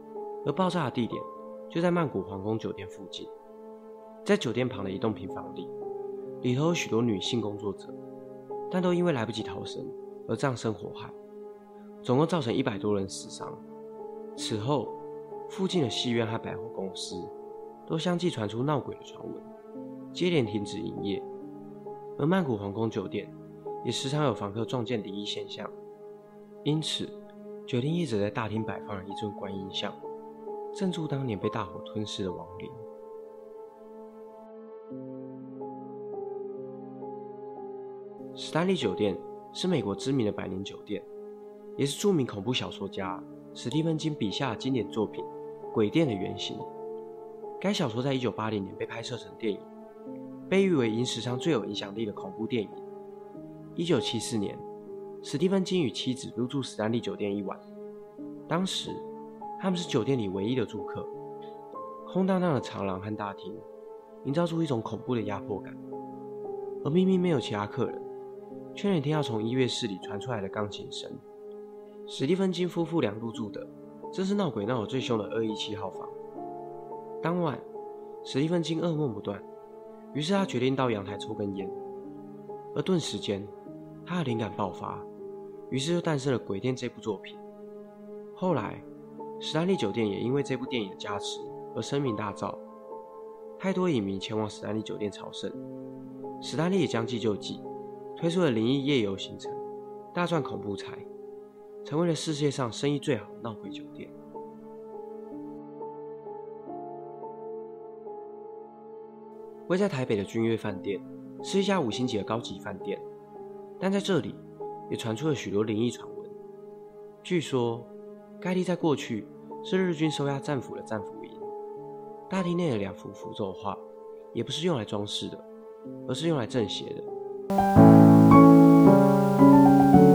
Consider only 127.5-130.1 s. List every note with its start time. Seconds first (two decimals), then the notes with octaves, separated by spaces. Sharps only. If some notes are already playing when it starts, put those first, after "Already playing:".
Already playing: G3
127.58 G5
127.76 A2 E3 A3 C#4
128.31 E3 A3 C#4 C#6
128.85 C#3 G3 C#4
129.38 C#3 G3 C#4 B5
129.53 A5
129.66 G5
129.80 G5
129.93 D3 F#3 A3 C#4 F#5